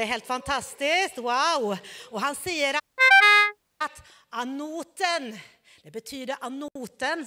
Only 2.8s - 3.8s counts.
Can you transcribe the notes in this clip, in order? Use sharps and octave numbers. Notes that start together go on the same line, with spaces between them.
C5
G5
G#4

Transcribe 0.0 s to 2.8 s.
det er helt fantastisk. Wow! Og han sier